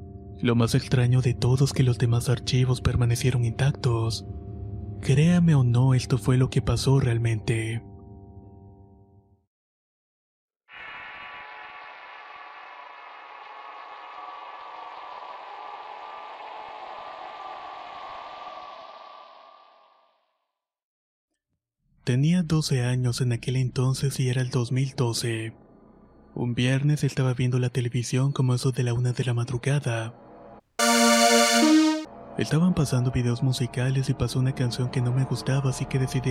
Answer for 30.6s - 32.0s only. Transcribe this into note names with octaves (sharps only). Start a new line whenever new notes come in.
A#3 D5 F5 F#6 C#7
D#4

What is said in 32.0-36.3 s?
Estaban pasando videos musicales y pasó una canción que no me gustaba así que decidí